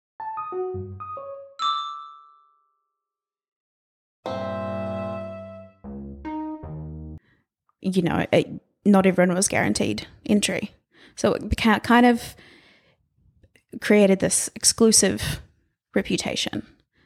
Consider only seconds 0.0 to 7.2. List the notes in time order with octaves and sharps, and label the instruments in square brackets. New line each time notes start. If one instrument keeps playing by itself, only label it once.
[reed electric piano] A5
D#6
F#4
G2
D#6
C#5
[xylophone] D6 E6
[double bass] G2 [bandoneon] A#2 [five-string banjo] C4 [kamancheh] E5
[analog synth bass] C#2
D#4
D#2